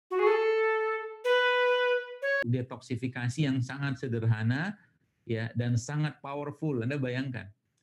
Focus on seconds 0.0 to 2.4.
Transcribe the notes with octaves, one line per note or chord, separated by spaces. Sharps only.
F#4
G#4
A4
B4
C#5